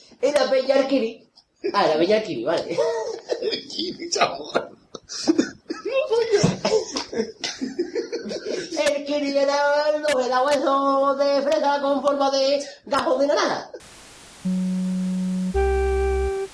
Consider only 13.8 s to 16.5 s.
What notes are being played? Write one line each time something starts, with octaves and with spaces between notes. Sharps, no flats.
F#3
C2 G4